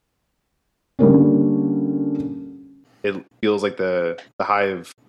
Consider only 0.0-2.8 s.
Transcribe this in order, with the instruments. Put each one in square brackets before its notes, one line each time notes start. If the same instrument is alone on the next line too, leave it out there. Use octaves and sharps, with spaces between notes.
[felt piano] D3 G3 A#3 C#4